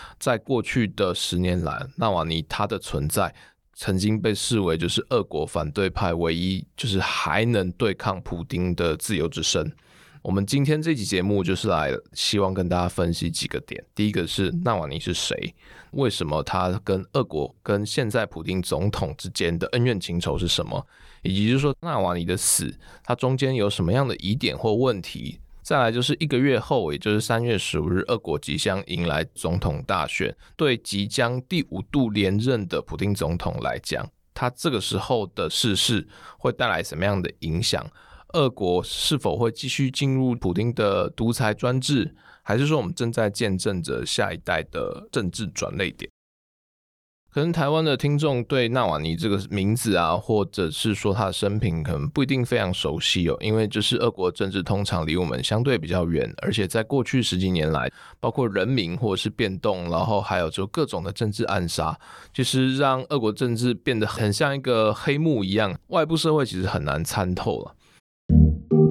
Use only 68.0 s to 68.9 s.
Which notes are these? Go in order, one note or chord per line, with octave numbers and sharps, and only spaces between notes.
D#2 D#3 G3 A#3
D#3 A#3 G4